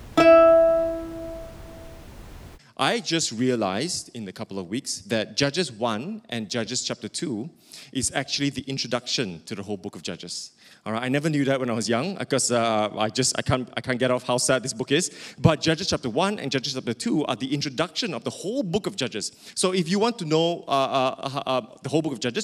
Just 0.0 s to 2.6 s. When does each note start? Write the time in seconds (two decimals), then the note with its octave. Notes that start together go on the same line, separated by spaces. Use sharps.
0.17 E4 E5